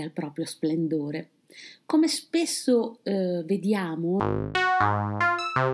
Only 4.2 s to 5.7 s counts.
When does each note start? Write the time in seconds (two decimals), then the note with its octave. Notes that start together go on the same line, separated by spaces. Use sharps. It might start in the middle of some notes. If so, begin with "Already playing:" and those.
4.21 G#1
4.55 F#4
4.80 G#2
5.21 F4
5.39 E6
5.56 C3